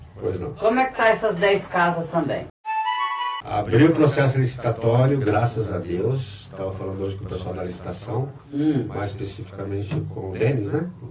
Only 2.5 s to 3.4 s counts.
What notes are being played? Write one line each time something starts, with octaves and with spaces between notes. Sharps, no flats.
A5
B5
C#6
B5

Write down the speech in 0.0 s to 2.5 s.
Pois não. Como é que tá essas 10 casas também?